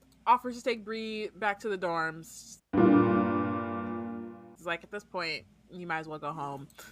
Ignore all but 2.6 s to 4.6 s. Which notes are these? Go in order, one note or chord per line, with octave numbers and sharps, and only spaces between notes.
G2 A#2